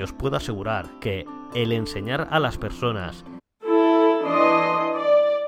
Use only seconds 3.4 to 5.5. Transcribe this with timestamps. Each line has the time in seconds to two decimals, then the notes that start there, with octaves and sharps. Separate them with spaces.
3.64 E4 A4
4.22 E3 D4 D#5 C6
4.96 D5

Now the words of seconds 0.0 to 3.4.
os puedo asegurar que el enseñar a las personas